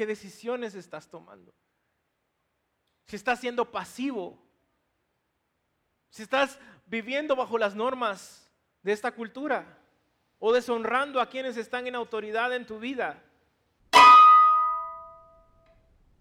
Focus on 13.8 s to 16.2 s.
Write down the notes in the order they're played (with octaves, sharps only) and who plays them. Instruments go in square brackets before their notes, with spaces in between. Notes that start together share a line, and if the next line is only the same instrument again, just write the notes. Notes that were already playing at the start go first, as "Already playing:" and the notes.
[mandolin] E5 B5 C6 D#6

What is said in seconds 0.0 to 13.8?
decisiones estás tomando? Si estás siendo pasivo, si estás viviendo bajo las normas de esta cultura. O deshonrando a quienes están en autoridad en tu vida,